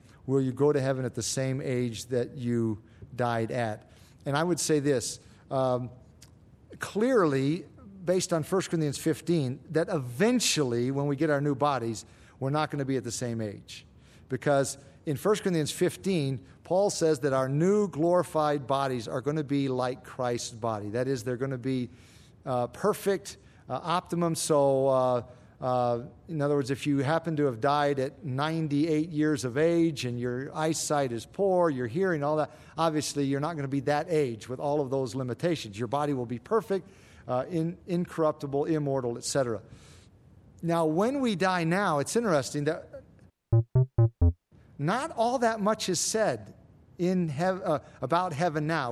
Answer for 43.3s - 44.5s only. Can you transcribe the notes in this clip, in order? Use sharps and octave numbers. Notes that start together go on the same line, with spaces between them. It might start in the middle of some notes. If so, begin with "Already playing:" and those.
A#2
C3
A#2
F2